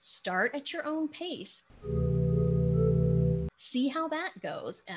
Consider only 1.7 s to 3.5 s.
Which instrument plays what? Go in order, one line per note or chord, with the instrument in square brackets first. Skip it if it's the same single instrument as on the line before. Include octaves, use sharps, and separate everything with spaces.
[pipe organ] D2 C3 E3 G#4
G#4
A4